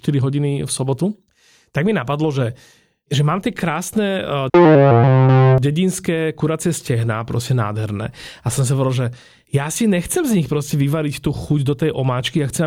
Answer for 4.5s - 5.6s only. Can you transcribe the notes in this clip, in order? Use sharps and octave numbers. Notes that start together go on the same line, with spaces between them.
F3
D#3
C#3
A#2
C#3
C3
C3